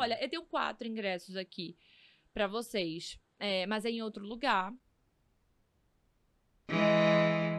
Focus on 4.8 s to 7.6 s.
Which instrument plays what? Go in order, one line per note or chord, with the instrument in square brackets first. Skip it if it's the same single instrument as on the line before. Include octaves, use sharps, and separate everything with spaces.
[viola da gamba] E3 G#3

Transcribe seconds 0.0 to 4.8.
olha, eu tenho quatro ingressos aqui pra vocês. É, mas é em outro lugar,